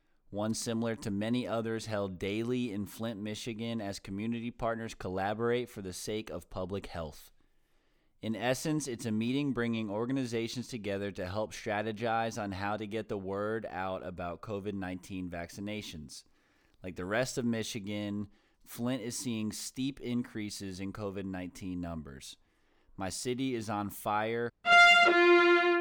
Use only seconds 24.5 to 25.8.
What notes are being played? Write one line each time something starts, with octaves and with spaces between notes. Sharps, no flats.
F5
F4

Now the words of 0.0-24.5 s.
one similar to many others held daily in Flint, Michigan, as community partners collaborate for the sake of public health. In essence, it's a meeting bringing organizations together to help strategize on how to get the word out about COVID 19 vaccinations. Like the rest of Michigan, Flint is seeing steep increases in COVID 19 numbers. My city is on fire.